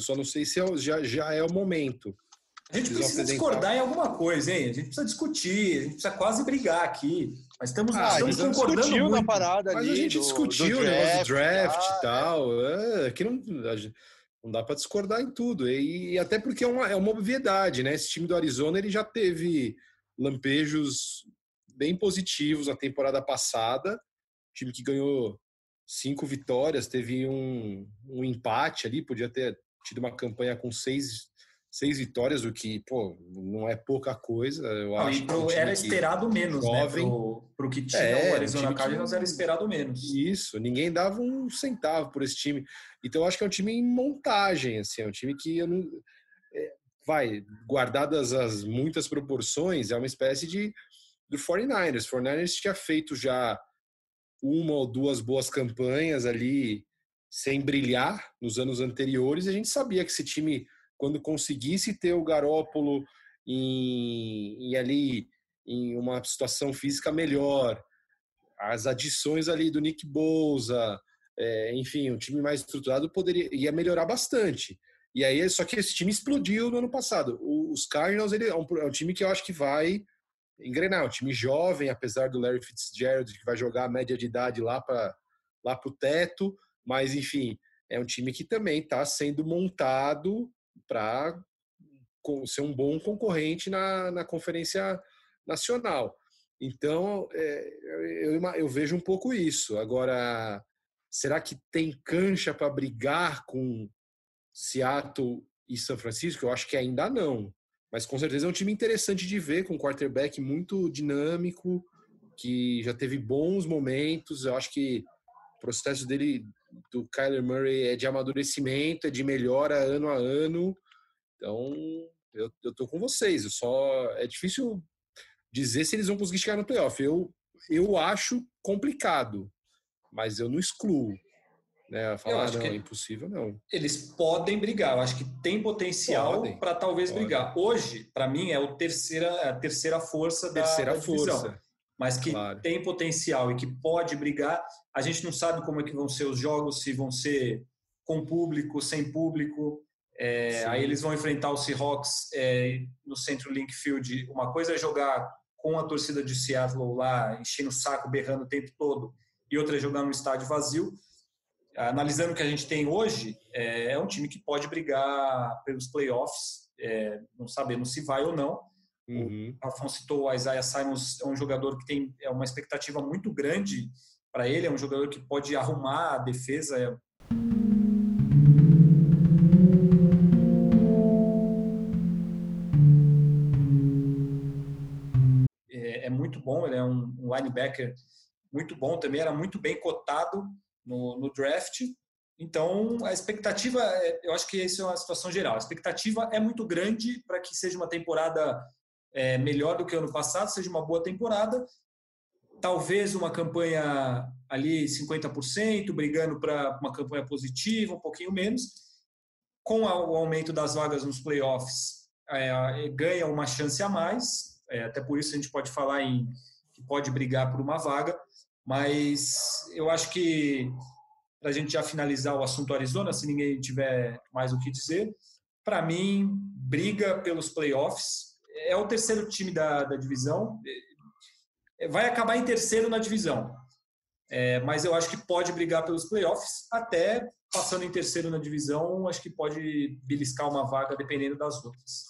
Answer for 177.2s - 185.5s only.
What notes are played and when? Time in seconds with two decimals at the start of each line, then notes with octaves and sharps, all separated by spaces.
177.31 A#3
177.51 G#3
177.72 G#3
178.19 C#3
178.32 D3
178.46 D#3
178.58 E3
178.72 F3
179.12 F3
179.25 E3
179.38 F3
179.52 F#3
179.73 F3
179.92 F3
180.12 F3
180.32 A#3
180.72 A3
181.93 F3
182.73 D3
183.53 C#3
185.14 C3